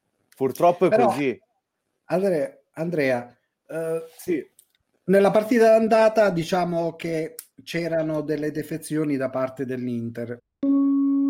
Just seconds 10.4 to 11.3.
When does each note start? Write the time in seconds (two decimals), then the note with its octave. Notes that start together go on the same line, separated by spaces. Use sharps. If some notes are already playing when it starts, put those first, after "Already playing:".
10.63 C#4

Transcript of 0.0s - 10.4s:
Purtroppo è Però, così. Andrea, Andrea uh, sì. nella partita d'andata diciamo che c'erano delle defezioni da parte dell'Inter.